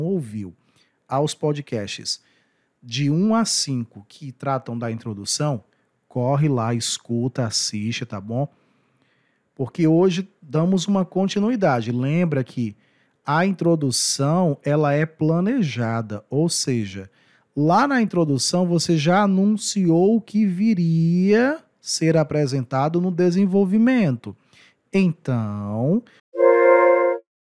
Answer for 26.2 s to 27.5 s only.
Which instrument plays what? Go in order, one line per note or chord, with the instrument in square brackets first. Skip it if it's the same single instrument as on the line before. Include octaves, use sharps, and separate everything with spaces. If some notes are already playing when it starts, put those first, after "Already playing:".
[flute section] F4 A#4 C5 C#5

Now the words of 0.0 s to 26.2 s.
ouviu aos podcasts de 1 a 5 que tratam da introdução, corre lá, escuta, assiste, tá bom? Porque hoje damos uma continuidade. Lembra que a introdução ela é planejada, ou seja, lá na introdução você já anunciou que viria ser apresentado no desenvolvimento. Então,